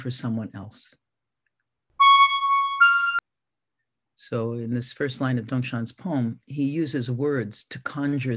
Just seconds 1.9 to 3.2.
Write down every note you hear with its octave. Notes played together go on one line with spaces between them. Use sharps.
C#6
F6